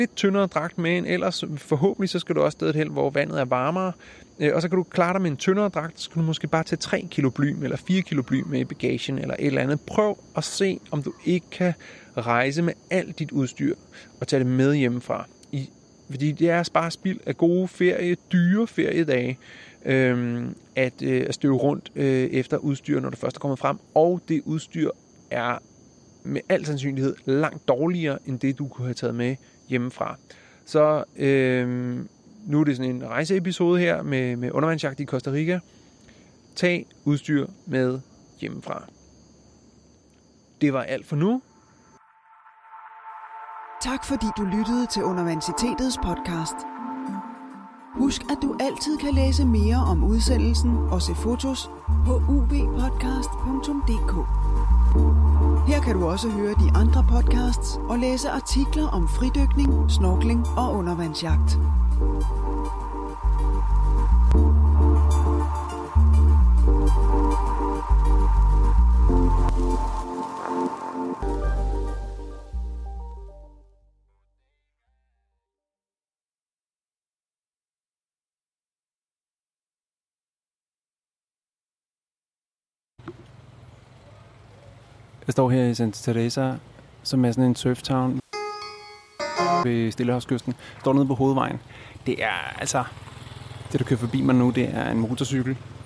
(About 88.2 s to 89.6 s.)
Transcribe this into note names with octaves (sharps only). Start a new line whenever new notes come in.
G#4
C#6
D4 D#4
C#3 F3 F4 G#4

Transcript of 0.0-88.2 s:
lidt tyndere dragt med end ellers. Forhåbentlig så skal du også stedet hen, hvor vandet er varmere. Øh, og så kan du klare dig med en tyndere dragt, så kan du måske bare tage 3 kilo bly eller 4 kilo bly med i bagagen eller et eller andet. Prøv at se, om du ikke kan rejse med alt dit udstyr og tage det med hjemmefra. Fordi det er bare spild af gode ferie, dyre feriedage, øh, at, øh, at støve rundt øh, efter udstyr, når det først er kommet frem. Og det udstyr er med al sandsynlighed langt dårligere, end det du kunne have taget med hjemmefra. Så øh, nu er det sådan en rejseepisode her med, med undervandsjagt i Costa Rica. Tag udstyr med hjemmefra. Det var alt for nu. Tak fordi du lyttede til Universitetets podcast. Husk, at du altid kan læse mere om udsendelsen og se fotos på ubpodcast.dk. Her kan du også høre de andre podcasts og læse artikler om fridykning, snorkling og undervandsjagt. Jeg står her i Santa Teresa, som er sådan en surftown